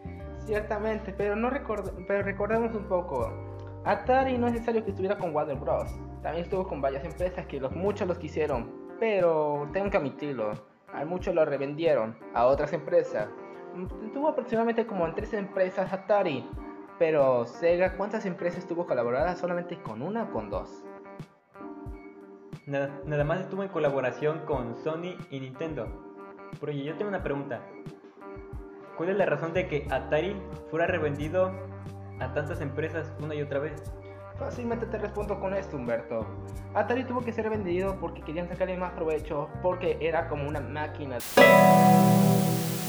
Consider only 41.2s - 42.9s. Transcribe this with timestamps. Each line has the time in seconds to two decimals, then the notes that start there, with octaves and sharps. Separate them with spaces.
41.37 B2 E3 G3 B3 C#5 D5 E5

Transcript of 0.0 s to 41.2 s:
Ciertamente, pero no pero recordemos un poco. Atari no es necesario que estuviera con Warner Bros. También estuvo con varias empresas que los, muchos los quisieron, pero tengo que admitirlo, a muchos lo revendieron a otras empresas. Tuvo aproximadamente como en tres empresas Atari, pero Sega, ¿cuántas empresas estuvo colaboradas? ¿Solamente con una o con dos? Nada, nada más estuvo en colaboración con Sony y Nintendo. Pero yo tengo una pregunta. ¿Cuál es la razón de que Atari fuera revendido a tantas empresas una y otra vez? Fácilmente te respondo con esto, Humberto. Atari tuvo que ser vendido porque querían sacarle más provecho, porque era como una máquina